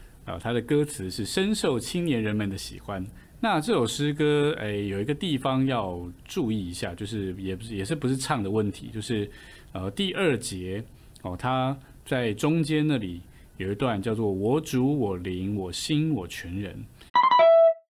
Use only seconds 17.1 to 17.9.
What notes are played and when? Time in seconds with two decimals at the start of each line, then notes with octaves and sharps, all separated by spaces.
17.16 B5
17.23 C6
17.31 B5
17.39 E5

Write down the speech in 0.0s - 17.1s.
啊，它的歌词是深受青年人们的喜欢。那这首诗歌，哎，有一个地方要注意一下，就是也不是也是不是唱的问题，就是呃第二节哦，它在中间那里有一段叫做“我主我灵我心我全人”，